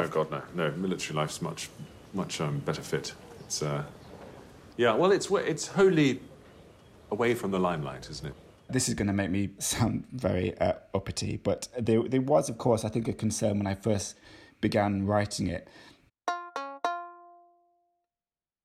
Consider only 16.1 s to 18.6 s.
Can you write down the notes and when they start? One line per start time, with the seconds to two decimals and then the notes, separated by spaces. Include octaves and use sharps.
16.28 F4
16.56 C#4
16.84 F4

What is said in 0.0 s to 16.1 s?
No, no, God, no, no. Military life's much, much um, better fit. It's, uh, yeah. Well, it's it's wholly away from the limelight, isn't it? This is going to make me sound very uh, uppity, but there, there was, of course, I think, a concern when I first began writing it